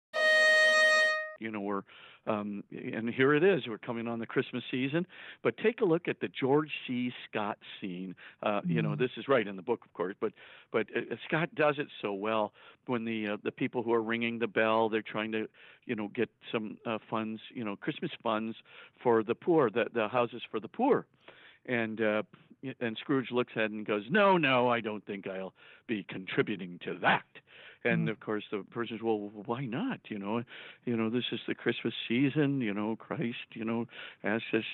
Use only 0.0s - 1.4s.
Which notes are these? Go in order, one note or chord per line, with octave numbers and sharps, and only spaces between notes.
D#5